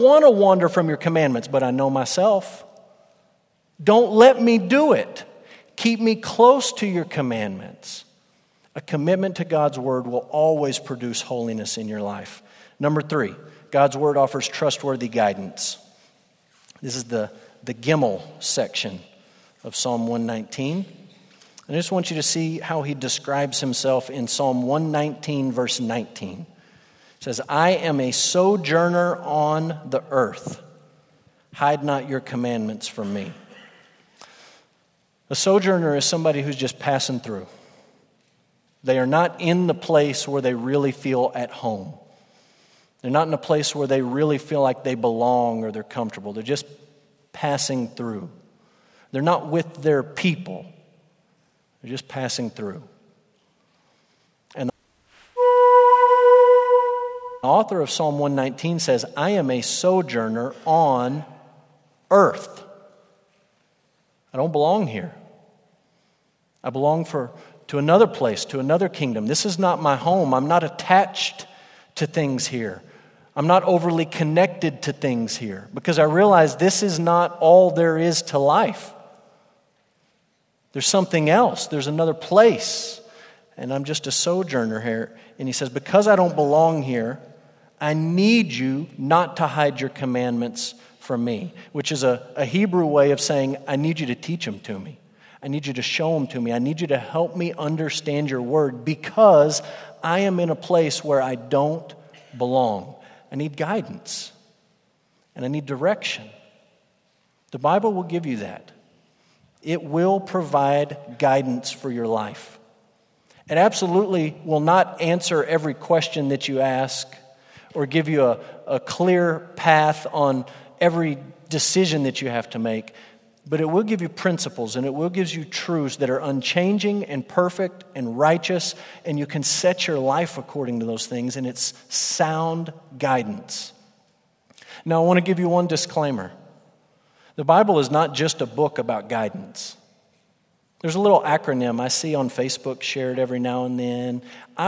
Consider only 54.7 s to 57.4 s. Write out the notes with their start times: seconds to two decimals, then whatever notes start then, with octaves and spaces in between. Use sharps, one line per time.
55.37 B4 B5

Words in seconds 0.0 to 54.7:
want to wander from your commandments, but I know myself. Don't let me do it. Keep me close to your commandments. A commitment to God's word will always produce holiness in your life. Number three, God's word offers trustworthy guidance. This is the, the Gimel section of Psalm 119. I just want you to see how he describes himself in Psalm 119, verse 19. It says, I am a sojourner on the earth. Hide not your commandments from me. A sojourner is somebody who's just passing through. They are not in the place where they really feel at home. They're not in a place where they really feel like they belong or they're comfortable. They're just passing through. They're not with their people. They're just passing through. And